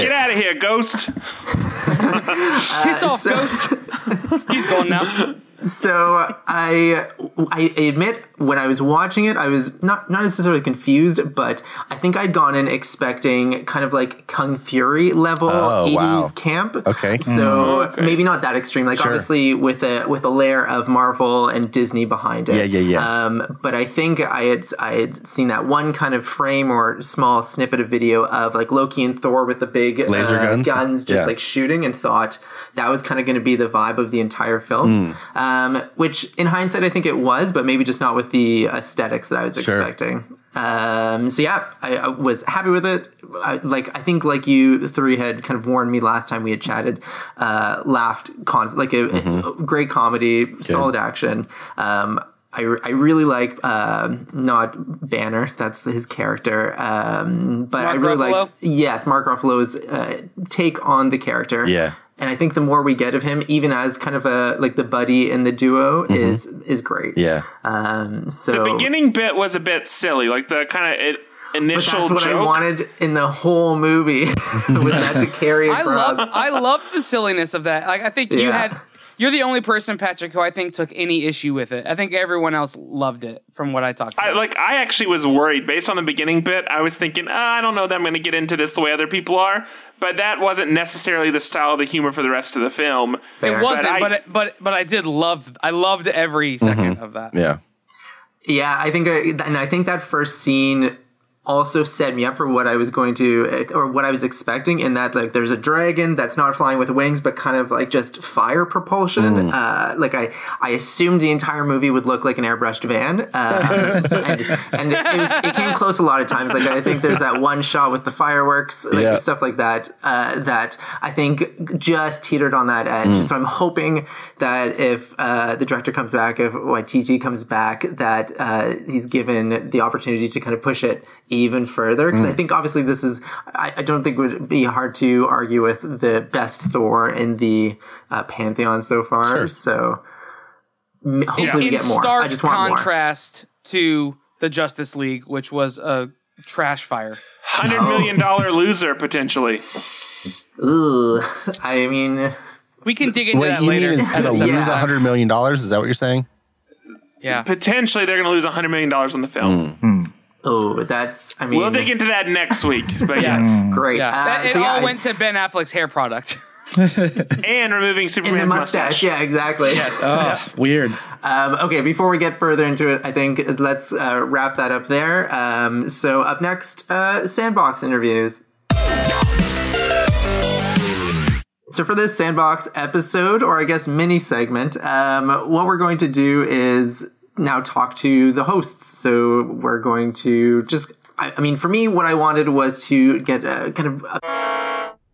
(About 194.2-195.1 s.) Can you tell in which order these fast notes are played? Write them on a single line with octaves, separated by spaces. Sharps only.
E3 C#4 A#3 D#3 A3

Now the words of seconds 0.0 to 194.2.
Get out of here, Ghost. He's off, so- Ghost. He's going now. So I I admit when I was watching it, I was not not necessarily confused, but I think I'd gone in expecting kind of like Kung Fury level Oh, 80s wow. camp. Okay. So maybe not that extreme. Like Sure. obviously with a with a layer of Marvel and Disney behind it. Yeah, yeah, yeah. Um, but I think I had I had seen that one kind of frame or small snippet of video of like Loki and Thor with the big Laser uh, guns? guns just Yeah. like shooting, and thought that was kind of going to be the vibe of the entire film. Hmm. Um, which in hindsight, I think it was, but maybe just not with the aesthetics that I was Sure. expecting. Um, so yeah, I, I was happy with it. I, like I think, like you three had kind of warned me last time we had chatted, uh, laughed, con- like a, Mm-hmm. a great comedy, solid action. Um, I, I really like um not Banner. That's his character. Um, but Mark I really Ruffalo? liked yes Mark Ruffalo's uh, take on the character. Yeah. And I think the more we get of him, even as kind of a like the buddy in the duo, is is great. Mm-hmm. Yeah. Um, so the Beginning bit was a bit silly, like the kind of it, but initial that's what joke. I wanted in the whole movie was that to carry I love I love the silliness of that. Like I think you Yeah. had you're the only person, Patrick, who I think took any issue with it. I think everyone else loved it from what I talked to. I, like I actually was worried based on the beginning bit. I was thinking, ah, I don't know that I'm going to get into this the way other people are, but that wasn't necessarily the style of the humor for the rest of the film. Fair. it wasn't, But I- but it, but but I did love I loved every 2nd of that. Yeah. Yeah, I think, and I think that first scene also set me up for what I was going to or what I was expecting in that like there's a dragon that's not flying with wings but kind of like just fire propulsion. Uh, like I I assumed the entire movie would look like an airbrushed van, uh, and, and it, was, it came close a lot of times. Like I think there's that one shot with the fireworks, like Yeah. stuff like that. Uh, that I think just teetered on that edge. So I'm hoping that if uh, the director comes back, if Waititi comes back, that uh, he's given the opportunity to kind of push it even further. Because I mm. think obviously this is, I, I don't think it would be hard to argue with the best Thor in the uh, pantheon so far. So m- hopefully we in get more. stark I just want more. contrast to the Justice League, which was a trash fire. Hundred million dollar loser potentially. Ooh, I mean, We can dig into Wait, that you later. mean it's going to lose a hundred million dollars? Is that what you're saying? yeah. Potentially, they're going to lose hundred million dollars on the film. Hmm. Hmm. Oh, that's. I mean, We'll dig into that next week. But yes, great. Yeah. Uh, That- it so all I- went to Ben Affleck's hair product. and removing in the Superman's mustache. Yeah, exactly. Oh, weird. Um, okay, before we get further into it, I think let's uh, wrap that up there. Um, so up next, uh, sandbox interviews. So for this sandbox episode, or I guess mini segment, um, what we're going to do is now talk to the hosts. So we're going to just. I I mean, for me, what I wanted was to get a, kind of a